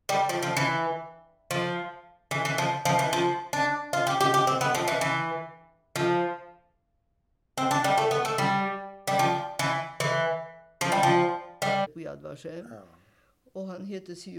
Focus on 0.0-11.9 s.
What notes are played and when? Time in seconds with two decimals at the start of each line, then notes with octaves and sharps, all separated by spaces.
0.09 G3
0.29 F3
0.43 F3
0.57 E3
1.51 F3
2.31 E3
2.45 E3
2.58 F3
2.85 F3
2.99 E3
3.13 F3
3.53 D4
3.93 F4
4.07 G4
4.21 G4
4.34 G4
4.47 C4
4.61 B3
4.75 F3
4.88 E3
5.01 E3
5.96 F3
7.58 C4
7.71 D4
7.84 G3
7.98 A3
8.11 B3
8.25 A3
8.38 G3
9.07 G3
9.19 F3
9.59 E3
10.00 E3
10.81 F3
10.92 G3
11.03 F3
11.62 G3